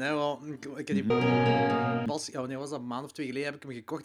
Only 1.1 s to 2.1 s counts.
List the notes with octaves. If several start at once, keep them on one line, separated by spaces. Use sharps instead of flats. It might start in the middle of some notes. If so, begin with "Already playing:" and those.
Already playing: B2 A#4
C#4
A#3
B2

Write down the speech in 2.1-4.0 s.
pas, ja, wanneer was dat? Een maand of twee geleden heb ik hem gekocht.